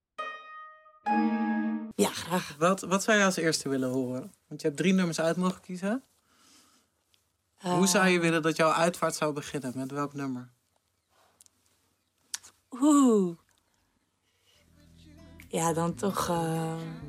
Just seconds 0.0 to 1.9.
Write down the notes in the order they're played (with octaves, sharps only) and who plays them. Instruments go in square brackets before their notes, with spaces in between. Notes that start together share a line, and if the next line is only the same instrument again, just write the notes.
[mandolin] D#5
[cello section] A3 A#3 D#4 [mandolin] G#5